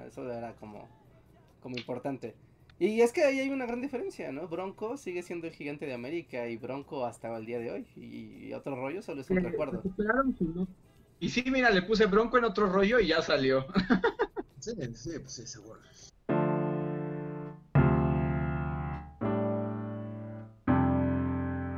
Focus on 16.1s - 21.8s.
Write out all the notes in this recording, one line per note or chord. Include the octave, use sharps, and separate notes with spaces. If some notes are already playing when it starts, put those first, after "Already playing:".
D3 F3 A3
D2 C3 F3
A2 G3 D4
F2 C3 G3 D4